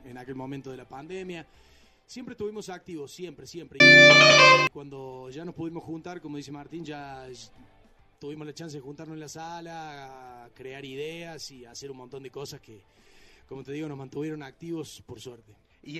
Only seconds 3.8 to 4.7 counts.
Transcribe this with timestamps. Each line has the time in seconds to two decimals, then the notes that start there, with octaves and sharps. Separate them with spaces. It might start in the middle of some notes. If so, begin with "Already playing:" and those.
Already playing: D3 F3 C4 G4 D5
4.11 D5
4.21 D#5
4.31 D5
4.39 C5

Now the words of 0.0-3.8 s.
en aquel momento de la pandemia. Siempre estuvimos activos, siempre, siempre,